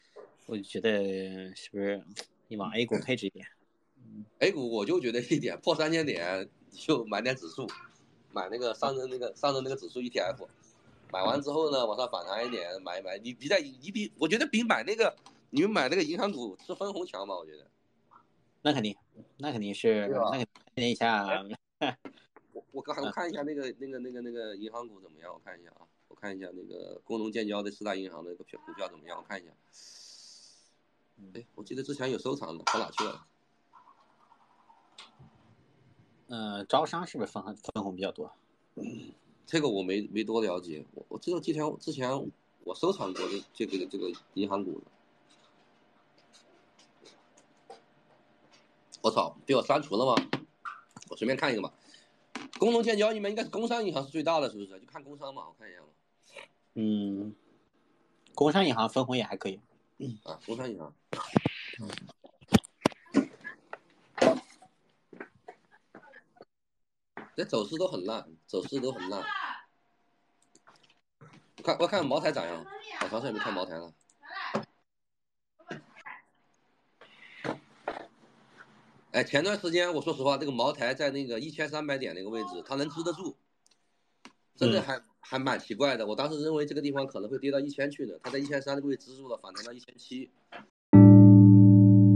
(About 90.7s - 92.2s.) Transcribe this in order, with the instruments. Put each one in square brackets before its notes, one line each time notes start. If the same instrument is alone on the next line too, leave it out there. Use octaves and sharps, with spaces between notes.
[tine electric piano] A2 G3 D4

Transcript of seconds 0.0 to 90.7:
我就觉得是不是 你往 A 股配置一点？A 股我就觉得一点破三千点就买点指数，买那个上证那个上证那个指数 ETF，买完之后呢往上反弹一点买一买，你比在你比我觉得比买那个你们买那个银行股吃分红强吧？我觉得。那肯定，那肯定是，那肯定一下，我我刚我看一下那个那个那个那个银行股怎么样？我看一下啊，我看一下那个工农建交的四大银行的那个票股票怎么样？我看一下。哎，我记得之前有收藏的，跑哪去了？嗯，招商是不是分红分红比较多？这个我没没多了解。我我知道之前之前我收藏过的这个这个银行股的。我操，被我删除了吗？我随便看一个吧。工农建交里面应该是工商银行是最大的，是不是？就看工商嘛，我看一下嘛。嗯，工商银行分红也还可以。啊，工商银行。这走势都很烂，走势都很烂。我看我看茅台咋样？好长时间没看茅台了。哎，前段时间我说实话，这个茅台在那个一千三百点那个位置，它能支得住，真的还、还蛮奇怪的。我当时认为这个地方可能会跌到一千去呢，它在一千三这个位置支住了，反弹到一千七。